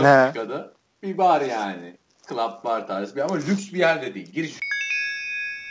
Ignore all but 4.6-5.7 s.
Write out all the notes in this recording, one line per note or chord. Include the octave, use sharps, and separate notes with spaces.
C#7
G#6
E7
D#7